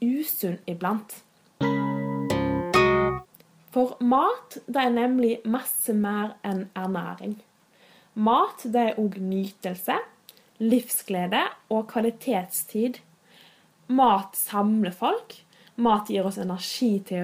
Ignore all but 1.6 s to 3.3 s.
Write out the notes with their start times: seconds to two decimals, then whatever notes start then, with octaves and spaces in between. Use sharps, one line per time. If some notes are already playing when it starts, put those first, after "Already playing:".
1.61 C#3 G#3 C#4 A#4 B5
2.30 C#2 G#2 F3
2.74 C2 F#3 G#3 F#4 D#6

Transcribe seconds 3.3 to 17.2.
For mat det er nemlig masse mer enn ernæring. Mat det er òg nytelse, livsglede og kvalitetstid. Mat samler folk. Mat gir oss energi til